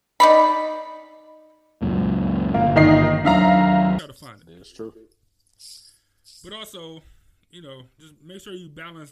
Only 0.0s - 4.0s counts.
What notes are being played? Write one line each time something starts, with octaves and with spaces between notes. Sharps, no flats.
D#4 D5 B5
C#2 F#2 A#2
G1 A#2 A#3
D#3 D#4 C7
D#2 F#3 D4 E5 F5 A#5